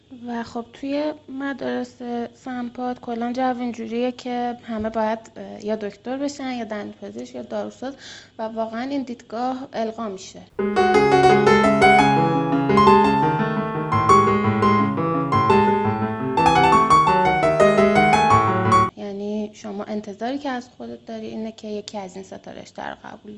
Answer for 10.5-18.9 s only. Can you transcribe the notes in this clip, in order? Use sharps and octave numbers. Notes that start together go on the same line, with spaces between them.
G#3
G#3 F#4
C#3 G#4
C#3 F#4
F#4
G#3 G#4
G#3 A4
C#3 E5
G#3 F#5
C#3 G#5
E3
C#3
C#3
G#3
C6
G#3 A5
C#3 A5
D#3
A3
A3
D#3
A2 C6
G#3 C#6
G#3
A2
G#3 C6
C#3
E3
C#3
A2 C6
G#3 A5
G#3
A2
A3
C3
E3 A5
G#5
C3 F#5
A5
A3 C#6
D#3 C#6
F#3 A5
D#3 F#5
D#3 E5
G#3 D#5
G#3 E5
D#3 F#5
A3 G#5
A2 C#6
F#3
A2
C#6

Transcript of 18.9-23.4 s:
یعنی شما انتظاری که از خودت داری اینه که یکی از این ستا رشته قبول